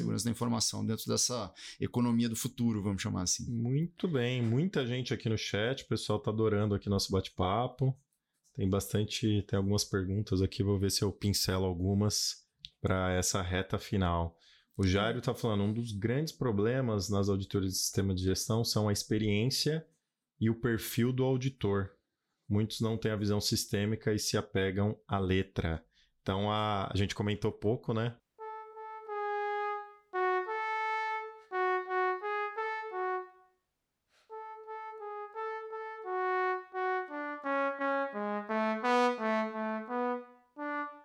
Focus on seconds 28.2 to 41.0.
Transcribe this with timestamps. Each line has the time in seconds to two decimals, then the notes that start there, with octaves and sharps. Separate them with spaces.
28.40 A4
28.75 A4
29.10 G#4
30.14 F#4
30.48 A4
31.53 F#4
31.88 F#4
32.23 G#4
32.57 A4
32.92 F#4
34.31 A4
34.66 A4
35.01 G#4
35.35 A4
35.71 A4
36.06 F#4
36.75 F#4
37.11 D4
37.44 C#4
37.79 C#4
38.14 G#3
38.49 A3
38.83 B3
39.19 A3
39.53 A3
39.89 B3
40.58 D4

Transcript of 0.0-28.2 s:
segurança da informação dentro dessa economia do futuro, vamos chamar assim. Muito bem, muita gente aqui no chat, o pessoal tá adorando aqui nosso bate-papo. Tem bastante, tem algumas perguntas aqui, vou ver se eu pincelo algumas para essa reta final. O Jairo tá falando, um dos grandes problemas nas auditorias de sistema de gestão são a experiência e o perfil do auditor. Muitos não têm a visão sistêmica e se apegam à letra. Então a, a gente comentou pouco, né?